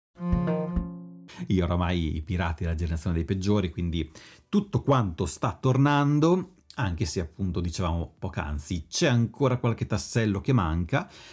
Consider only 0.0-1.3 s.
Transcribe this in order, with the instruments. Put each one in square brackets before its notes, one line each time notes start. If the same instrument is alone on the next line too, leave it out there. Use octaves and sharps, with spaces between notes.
[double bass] F3
[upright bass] C#3
D#3
C#4